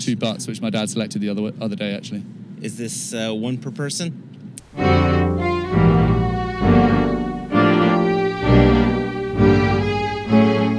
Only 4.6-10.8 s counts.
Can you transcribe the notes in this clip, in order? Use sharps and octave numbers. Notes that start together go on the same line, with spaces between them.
F2 D3 G3 C4 F#4
F4
A#1 G#2 E3 G3 A#3 F#4
G1 G2 D3 F3 A#3
A2 F3 A#3 D4 F4 G4
B1 B2 G3 A#3 D4
A1 G2 D3 G3 A#3 G4
G#4
A2 F#3 A3 C#4 G#4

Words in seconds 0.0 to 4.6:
two butts which my dad selected the other other day actually Is this uh, one per person?